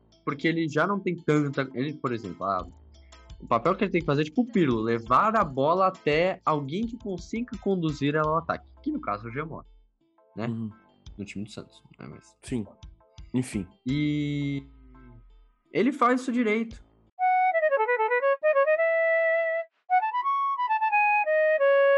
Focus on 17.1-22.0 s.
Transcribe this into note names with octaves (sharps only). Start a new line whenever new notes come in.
F#5
E5
D#5
C#5
A4
B4
A4
B4
C#5
D#5
C#5
D#5
E5
F#5
A5
B5
C#6
B5
A5
A5
G#5
D#5
C#5